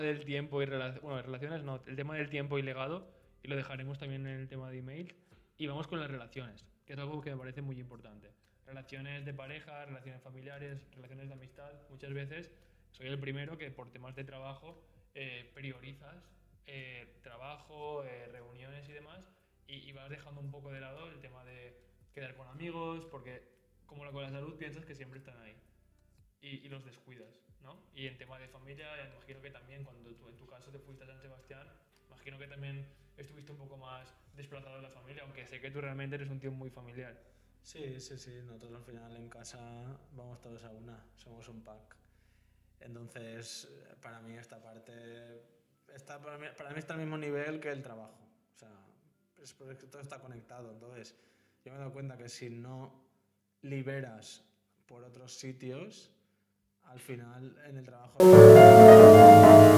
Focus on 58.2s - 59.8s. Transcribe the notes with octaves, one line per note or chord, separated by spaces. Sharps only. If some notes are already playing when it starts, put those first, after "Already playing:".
Already playing: F#3
A2 D5
E5
A2 F5
F5
A3 E5
D#5
G#2 E5
F5
G#2
F5
G#2 E5